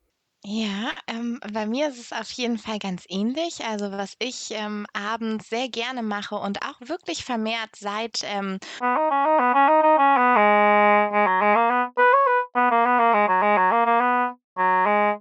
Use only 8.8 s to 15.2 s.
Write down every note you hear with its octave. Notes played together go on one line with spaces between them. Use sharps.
B3
D#4
C#4
D#4
B3
C#4
D#4
D#4
C#4
B3
G#3
G#3
F#3
G#3
A#3
B3
B4
C#5
B4
B3
A#3
B3
A#3
G#3
F#3
G#3
F#3
A#3
A#3
B3
F#3
G#3